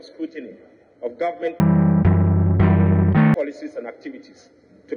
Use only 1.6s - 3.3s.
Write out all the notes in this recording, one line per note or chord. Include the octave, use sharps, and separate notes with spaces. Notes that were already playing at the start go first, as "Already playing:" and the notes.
Already playing: F#2 E3 G3
F#2 E3 G3
F#2 E3 G3
D#3 A3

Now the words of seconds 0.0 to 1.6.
scrutiny of government